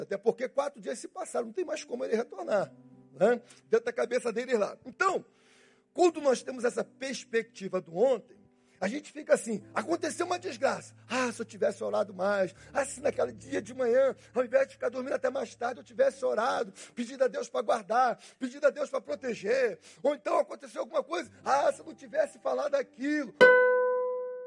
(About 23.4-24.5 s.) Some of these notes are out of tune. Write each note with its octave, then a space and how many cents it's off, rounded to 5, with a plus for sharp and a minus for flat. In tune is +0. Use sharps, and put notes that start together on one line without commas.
B4 +25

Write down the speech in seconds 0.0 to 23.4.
Até porque quatro dias se passaram, não tem mais como ele retornar. Né? Dentro da cabeça dele lá. Então, quando nós temos essa perspectiva do ontem, a gente fica assim, aconteceu uma desgraça. Ah, se eu tivesse orado mais. Ah, se naquele dia de manhã, ao invés de ficar dormindo até mais tarde, eu tivesse orado, pedido a Deus para guardar, pedido a Deus para proteger. Ou então aconteceu alguma coisa. Ah, se eu não tivesse falado aquilo.